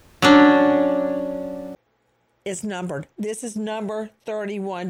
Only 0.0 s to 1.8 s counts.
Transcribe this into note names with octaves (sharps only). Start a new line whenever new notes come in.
F#3 C#4 D4